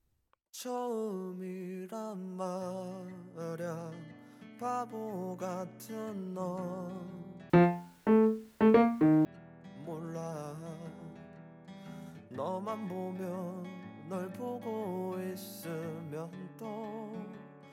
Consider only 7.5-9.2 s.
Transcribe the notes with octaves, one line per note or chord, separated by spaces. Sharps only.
F3
A3
A3
A#3
D#3